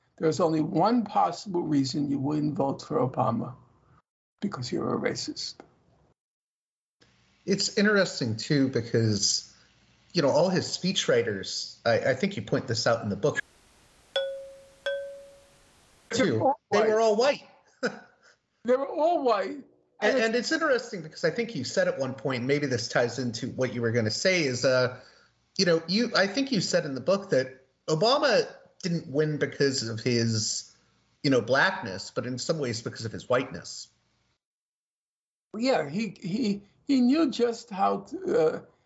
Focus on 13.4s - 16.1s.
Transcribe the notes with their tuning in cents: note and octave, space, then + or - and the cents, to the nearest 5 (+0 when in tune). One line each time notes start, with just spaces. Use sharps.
C#5 -30
C#5 +10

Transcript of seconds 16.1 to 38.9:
too, they were all white. they were all white. And, and, it's interesting because I think you said at one point, maybe this ties into what you were going to say is, uh, you know, you I think you said in the book that Obama didn't win because of his, you know, blackness, but in some ways because of his whiteness. Yeah, he he he knew just how to, uh,